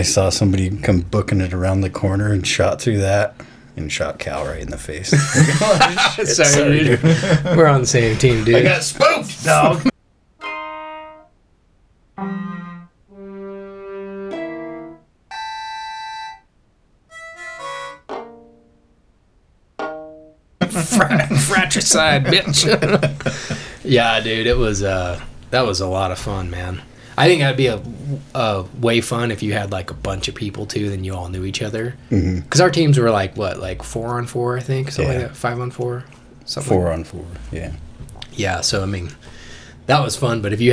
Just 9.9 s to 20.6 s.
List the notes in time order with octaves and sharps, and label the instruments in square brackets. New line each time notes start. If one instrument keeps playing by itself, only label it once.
[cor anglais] D#4 [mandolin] F5 C6 D#6
[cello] F3 [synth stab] G3
[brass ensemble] G3
[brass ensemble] D#3 E3 A#3 [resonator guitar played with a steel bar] E4 E5
[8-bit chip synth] G5 A5 B6
[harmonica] E5
F4 E5
D3 B4 C#5
[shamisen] D3 A3 A#3
D#3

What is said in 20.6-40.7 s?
Frat- fratricide, bitch. yeah, dude, it was uh, that was a lot of fun, man. I think that'd be a, a way fun if you had like a bunch of people too, then you all knew each other. Because our teams were like what, like four on four, I think, something Yeah. like that, five on four, something. four on four, yeah. Yeah, so I mean, that was fun. But if you